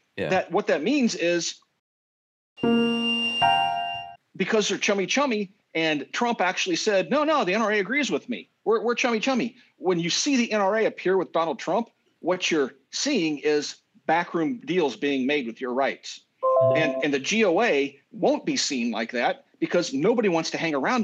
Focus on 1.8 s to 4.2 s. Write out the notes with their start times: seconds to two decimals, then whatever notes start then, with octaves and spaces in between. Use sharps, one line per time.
2.63 A#3 F7
3.42 F5 G5 A#5